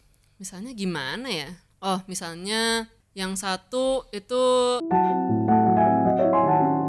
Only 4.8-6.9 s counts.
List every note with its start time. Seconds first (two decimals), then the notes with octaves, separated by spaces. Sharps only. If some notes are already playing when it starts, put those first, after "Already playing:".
Already playing: E4
4.91 F#3 F#5 A5
5.10 C4
5.29 A2
5.48 A3 F#5 A5
5.66 F#3 F#5
5.76 E5 G#5
5.86 C4
6.05 F#3 D#5 F#5
6.19 E4 C#5 E5
6.33 G#5 C6
6.43 D#3 F#5 A5
6.61 C#4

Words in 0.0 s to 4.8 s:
Misalnya gimana ya? Oh misalnya yang satu itu